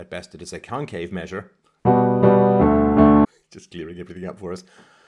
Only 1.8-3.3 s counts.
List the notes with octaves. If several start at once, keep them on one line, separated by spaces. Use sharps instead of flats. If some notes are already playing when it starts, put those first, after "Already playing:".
B2 G3 B3 F#4
B2 G3 B3 F#4
D2 D3 A3
D2 D3 A3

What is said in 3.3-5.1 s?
just clearing everything up for us